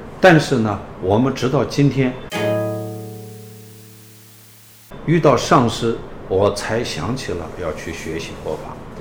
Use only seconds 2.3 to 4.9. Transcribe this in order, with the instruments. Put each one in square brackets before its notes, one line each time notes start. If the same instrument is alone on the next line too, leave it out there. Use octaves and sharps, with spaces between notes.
[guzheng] A2 F#3 G#4 D#5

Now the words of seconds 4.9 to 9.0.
遇到上师，我才想起了要去学习佛法，